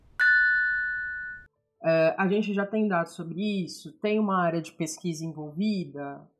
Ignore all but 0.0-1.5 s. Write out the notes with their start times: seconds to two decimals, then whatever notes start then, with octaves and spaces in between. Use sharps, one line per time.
0.20 F#6 A6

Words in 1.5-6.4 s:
Uh, a gente já tem dados sobre isso, tem uma área de pesquisa envolvida.